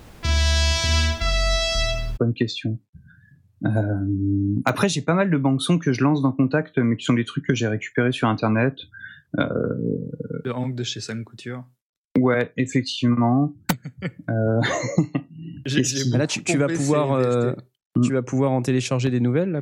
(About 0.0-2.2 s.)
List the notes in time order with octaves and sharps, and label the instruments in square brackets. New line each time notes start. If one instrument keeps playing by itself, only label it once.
[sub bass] D2 [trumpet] E4
[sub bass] D#2
[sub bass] F#1 [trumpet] E5
[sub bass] D#1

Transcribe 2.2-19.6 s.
bonne question. Euh, après, j'ai pas mal de banques sons que je lance dans Contact, mais qui sont des trucs que j'ai récupérés sur Internet. Euh, de Hank de chez Sam Couture. ouais, effectivement. euh, Bah là, tu, tu vas pouvoir, euh, VST. tu vas pouvoir en télécharger des nouvelles là,